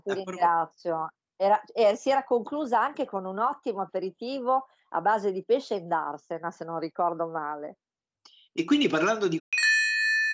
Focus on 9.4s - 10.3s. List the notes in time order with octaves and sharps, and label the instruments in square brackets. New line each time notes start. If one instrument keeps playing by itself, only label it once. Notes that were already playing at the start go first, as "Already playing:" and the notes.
[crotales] D#7
A#6
A6